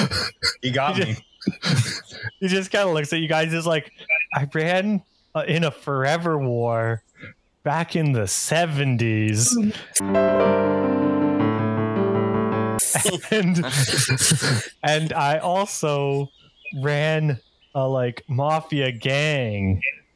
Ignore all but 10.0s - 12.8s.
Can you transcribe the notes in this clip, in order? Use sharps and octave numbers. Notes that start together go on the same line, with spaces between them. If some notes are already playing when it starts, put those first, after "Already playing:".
Already playing: G2
G3
C5 E5
G3
C5
A#4 D5
G2
D3
C4
D3
D3
A2
A2
A2
G3
A2
A2
A2